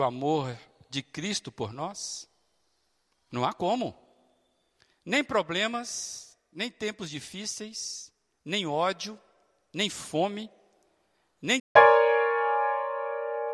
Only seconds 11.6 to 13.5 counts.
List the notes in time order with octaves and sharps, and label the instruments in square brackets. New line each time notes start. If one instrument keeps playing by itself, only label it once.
[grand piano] A#4 C#5 D5 G#5 C6 G#6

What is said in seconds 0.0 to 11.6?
amor de Cristo por nós? Não há como. Nem problemas, nem tempos difíceis, nem ódio, nem fome, nem